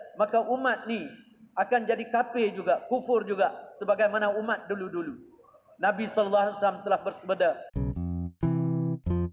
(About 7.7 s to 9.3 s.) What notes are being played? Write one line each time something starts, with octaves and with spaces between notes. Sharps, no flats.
B1 C#3
F2
C3 E3
F2 F3